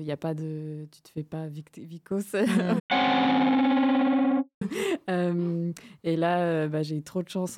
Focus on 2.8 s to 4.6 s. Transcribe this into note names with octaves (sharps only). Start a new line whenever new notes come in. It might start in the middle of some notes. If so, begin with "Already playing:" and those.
C4 C#4 F#5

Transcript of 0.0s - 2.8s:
Il n'y a pas de, tu te fais pas vict- vicos.